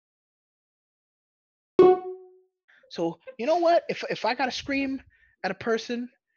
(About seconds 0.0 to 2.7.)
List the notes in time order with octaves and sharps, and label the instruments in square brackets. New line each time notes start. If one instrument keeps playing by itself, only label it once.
[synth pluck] F#4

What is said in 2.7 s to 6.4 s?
so you know what? If if I gotta scream at a person,